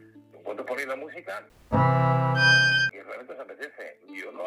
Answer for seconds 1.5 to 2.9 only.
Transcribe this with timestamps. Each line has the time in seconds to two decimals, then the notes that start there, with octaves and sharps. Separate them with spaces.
1.71 C3 E3
2.38 G6 D#7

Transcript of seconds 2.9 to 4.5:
que realmente os apetece. Yo no